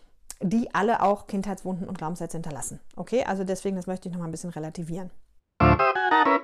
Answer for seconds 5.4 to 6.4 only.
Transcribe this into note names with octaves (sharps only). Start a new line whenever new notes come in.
D2 A2 F3 C5 E5 D6
G4 C5 E5 D#6
F#4 G#5
D#4 A#4 F#5 A5 A#5
C#4 E4 A#4 B4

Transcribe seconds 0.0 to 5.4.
die alle auch Kindheitswunden und Glaubenssätze hinterlassen. Okay, also deswegen, das möchte ich nochmal ein bisschen relativieren.